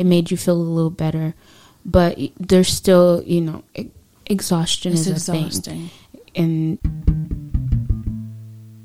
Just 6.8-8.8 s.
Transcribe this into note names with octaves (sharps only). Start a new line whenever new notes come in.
D#3
D#3
D3
C3
A#2
A2
A2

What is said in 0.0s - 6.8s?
made you feel a little better, but there's still, you know, e- exhaustion It's is a thing, exhausting. And